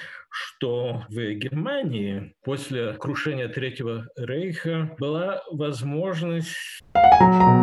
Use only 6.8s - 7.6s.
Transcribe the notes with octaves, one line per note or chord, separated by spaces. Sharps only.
F5
F#5
G#5
F#3 A#5
A#5
B2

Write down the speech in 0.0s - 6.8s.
что в Германии после крушения Третьего Рейха была возможность